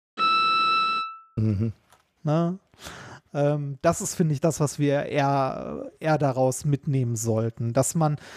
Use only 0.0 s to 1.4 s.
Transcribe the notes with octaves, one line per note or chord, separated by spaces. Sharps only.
E6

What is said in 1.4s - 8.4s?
Mhm. Na? Ähm, das ist, finde ich, das, was wir eher, eher daraus mitnehmen sollten. Dass man